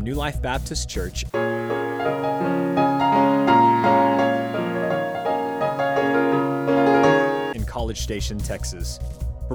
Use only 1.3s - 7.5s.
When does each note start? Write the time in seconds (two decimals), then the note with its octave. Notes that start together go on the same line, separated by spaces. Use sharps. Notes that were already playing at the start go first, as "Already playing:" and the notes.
1.34 A#2 G#4 C#5
1.69 A#3 C#4 G#4 C#5
1.99 F5
2.05 C#3 A#4 D#5
2.23 D#5 G#5
2.40 F3 C#4
2.76 C#3 D#5 G#5
3.00 F5 A#5
3.12 G#3 C#4
3.47 A#2 F5 A#5
3.83 G#3 C#4 F5 A#5
4.18 A#2 C#5 F5
4.54 F3 A#3 A#4 D#5
4.75 C#5
4.82 D#5
4.90 D#3 C#5 F5
5.15 F5
5.25 A#3 C#4 D#5 G#5
5.61 C#3 D#5 G#5
5.79 C#5 F5
5.96 A#3 C#4 G#4 C#5
6.14 F4 A#4
6.32 C#3
6.68 A#3 C#4
6.77 F4
6.86 G#4
6.94 A#4
7.03 D#3 G#4 C#5